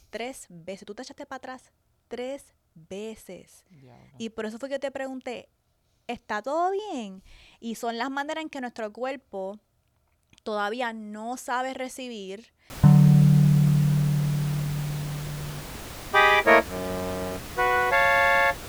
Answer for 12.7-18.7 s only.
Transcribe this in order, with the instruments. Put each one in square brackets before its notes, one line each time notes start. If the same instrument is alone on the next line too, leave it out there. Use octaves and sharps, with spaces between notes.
[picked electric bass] D3 F#3
[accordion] G4 G#4 D#5 G5 B5 D6
A3 A#3 E4 A#4 C#5 D#5
F#2
F#4 B4
C#5 F5 A5